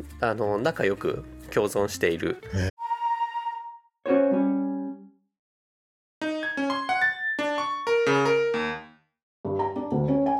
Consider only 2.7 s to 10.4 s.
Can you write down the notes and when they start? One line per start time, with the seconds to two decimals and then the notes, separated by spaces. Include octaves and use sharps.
2.80 A#5
4.06 C#4 F#4 C5 C#5
4.31 G3 C#4
6.21 D#4
6.43 G#6
6.57 C#4
6.70 C6
6.89 F#5
7.02 A6
7.39 D4
7.58 C#6
7.87 A#4
8.06 C#3
8.25 A#4
8.54 D#2
9.45 G2
9.59 A#5
9.76 D4
9.91 D2
10.08 C#4
10.26 G#5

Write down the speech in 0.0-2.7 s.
あの仲良く共存している、